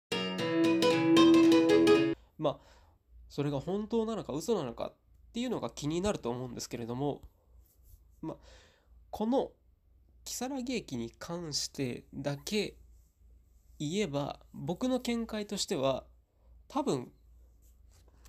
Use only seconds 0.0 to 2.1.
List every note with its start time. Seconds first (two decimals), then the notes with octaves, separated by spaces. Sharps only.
0.12 F#2 A#4
0.38 C#3 E3
0.64 F#2 B4
0.82 B4
0.90 C#3 E3
1.17 E2 C5
1.34 C5
1.43 C#3 E3
1.52 B4
1.69 E2 G#4
1.87 G#4
1.95 C#3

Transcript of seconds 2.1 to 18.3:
まあそれが本当なのか嘘なのかっていうのが気になると思うんですけれども、まあこの如月駅に関してだけ言えば僕の見解としては多分